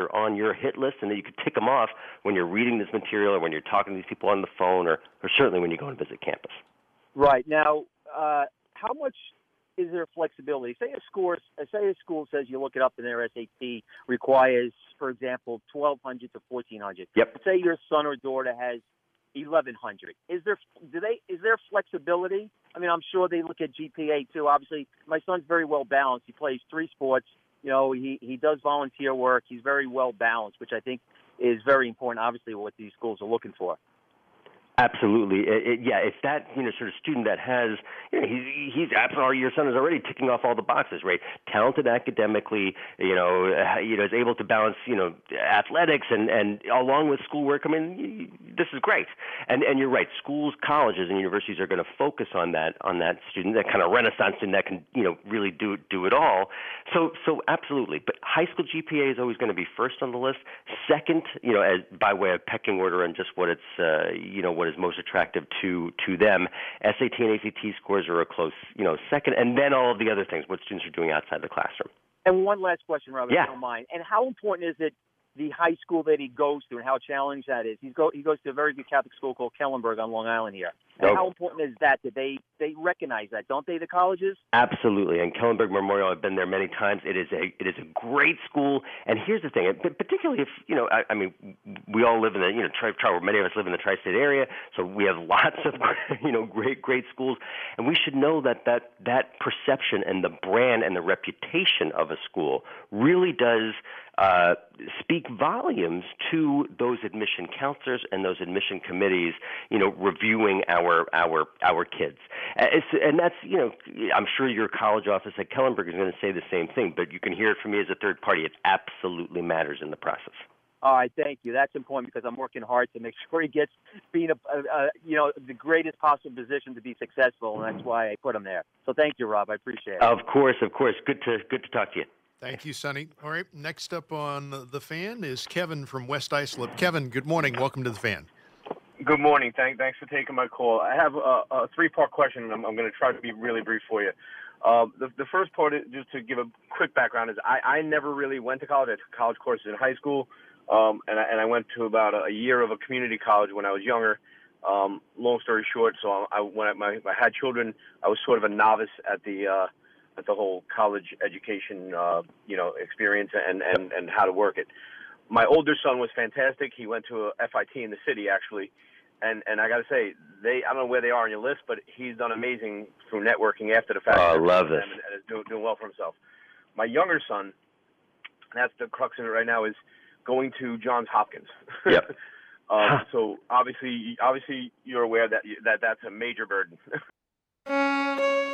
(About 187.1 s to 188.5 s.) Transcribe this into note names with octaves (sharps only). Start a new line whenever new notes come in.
C#4
C#5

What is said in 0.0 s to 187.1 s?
are on your hit list and that you can tick them off when you're reading this material or when you're talking to these people on the phone or, or certainly when you go and visit campus. Right now, uh, how much is there flexibility? Say a score, say a school says you look it up and their SAT requires, for example, twelve hundred to fourteen hundred. Yep. Say your son or daughter has eleven hundred. Is there do they is there flexibility? I mean, I'm sure they look at GPA too. Obviously, my son's very well balanced. He plays three sports. You know, he he does volunteer work. He's very well balanced, which I think is very important. Obviously, what these schools are looking for. Absolutely, it, it, yeah. It's that you know sort of student that has you know he's he's absolutely your son is already ticking off all the boxes, right? Talented academically, you know, uh, you know is able to balance you know athletics and and along with schoolwork. I mean, this is great. And and you're right. Schools, colleges, and universities are going to focus on that on that student, that kind of renaissance student that can you know really do do it all. So so absolutely. But high school GPA is always going to be first on the list. Second, you know, as by way of pecking order and just what it's uh, you know what is most attractive to to them. SAT and ACT scores are a close, you know, second, and then all of the other things what students are doing outside the classroom. And one last question, Robert, yeah. if you don't mind. And how important is it the high school that he goes to and how challenged that is? He go he goes to a very good Catholic school called Kellenberg on Long Island here. And how important is that that they they recognize that, don't they? The colleges. Absolutely, and Kellenberg Memorial. I've been there many times. It is a it is a great school, and here's the thing. Particularly if you know, I, I mean, we all live in the you know, tri, tri, many of us live in the tri-state area, so we have lots of you know great great schools, and we should know that that that perception and the brand and the reputation of a school really does uh, speak volumes to those admission counselors and those admission committees, you know, reviewing our our our kids. It's, and that's you know, I'm sure your college office at Kellenberg is going to say the same thing, but you can hear it from me as a third party. It absolutely matters in the process. All right, thank you. That's important because I'm working hard to make sure he gets being a, a, a you know the greatest possible position to be successful, and that's why I put him there. So thank you, Rob. I appreciate it. Of course, of course. Good to good to talk to you. Thank you, Sonny. All right, next up on the fan is Kevin from West Islip. Kevin, good morning. Welcome to the fan. Good morning. Thank, thanks for taking my call. I have a, a three-part question, and I'm, I'm going to try to be really brief for you. Uh, the, the first part, is, just to give a quick background, is I, I never really went to college. I took college courses in high school, um, and, I, and I went to about a, year of a community college when I was younger. Um, long story short, so I, when I, my, I had children, I was sort of a novice at the uh, at the whole college education, uh, you know, experience and, and, and how to work it. My older son was fantastic. He went to a FIT in the city actually. And, and I got to say, they, I don't know where they are on your list, but he's done amazing through networking after the fact. Oh, I love this. And, and is doing, doing well for himself. My younger son, that's the crux of it right now, is going to Johns Hopkins. Yep. Um, so obviously, obviously, you're aware that that that's a major burden.